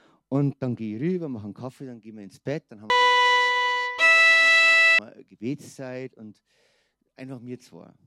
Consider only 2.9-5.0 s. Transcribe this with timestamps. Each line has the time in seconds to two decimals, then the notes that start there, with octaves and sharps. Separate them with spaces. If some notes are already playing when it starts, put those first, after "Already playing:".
Already playing: B4
3.99 E5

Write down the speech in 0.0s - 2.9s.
und dann gehe ich rüber, mache einen Kaffee, dann gehen wir ins Bett, dann haben